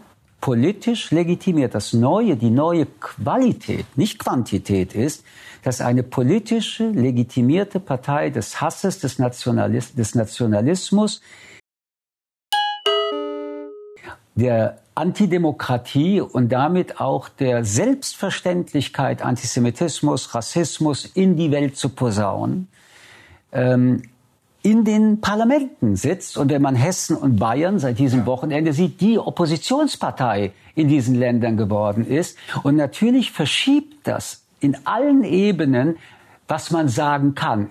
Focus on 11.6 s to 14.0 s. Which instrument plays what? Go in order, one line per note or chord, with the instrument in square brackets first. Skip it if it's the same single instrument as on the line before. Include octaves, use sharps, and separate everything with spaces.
[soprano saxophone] G#5 [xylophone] F#7
[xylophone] G#4 [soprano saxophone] E5
[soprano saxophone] D4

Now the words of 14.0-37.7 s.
der Antidemokratie und damit auch der Selbstverständlichkeit, Antisemitismus, Rassismus in die Welt zu posaunen, ähm, in den Parlamenten sitzt und wenn man Hessen und Bayern seit diesem Wochenende sieht, die Oppositionspartei in diesen Ländern geworden ist. Und natürlich verschiebt das in allen Ebenen, was man sagen kann.